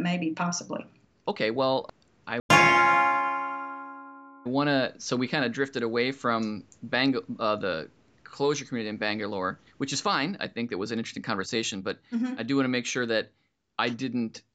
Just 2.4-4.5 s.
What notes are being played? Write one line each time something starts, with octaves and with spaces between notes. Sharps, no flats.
C#4 F4